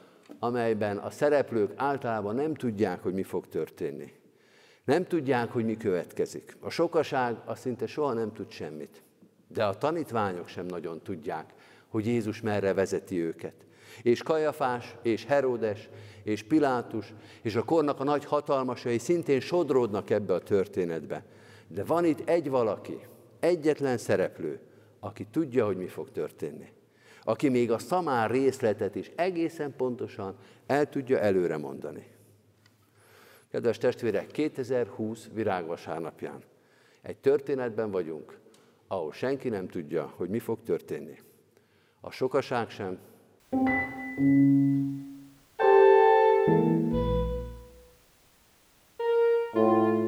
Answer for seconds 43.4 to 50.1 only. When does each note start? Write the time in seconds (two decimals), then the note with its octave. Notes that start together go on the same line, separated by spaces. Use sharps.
43.53 C4
43.67 B6
44.18 C#3
45.60 G4 A4 C5 G5
46.47 E3 G#3 A#3
46.93 A#1 B4
48.99 A#4
49.56 A2 F4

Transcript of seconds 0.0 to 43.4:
amelyben a szereplők általában nem tudják, hogy mi fog történni. Nem tudják, hogy mi következik. A sokaság azt szinte soha nem tud semmit. De a tanítványok sem nagyon tudják, hogy Jézus merre vezeti őket. És Kajafás, és Herodes, és Pilátus, és a kornak a nagy hatalmasai szintén sodródnak ebbe a történetbe. De van itt egy valaki, egyetlen szereplő, aki tudja, hogy mi fog történni. Aki még a szamár részletet is egészen pontosan el tudja előre mondani. Kedves testvérek, 2020 virágvasárnapján egy történetben vagyunk, ahol senki nem tudja, hogy mi fog történni. A sokaság sem,